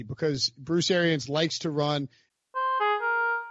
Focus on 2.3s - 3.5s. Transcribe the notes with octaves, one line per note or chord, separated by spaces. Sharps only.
C5
G#4
A#4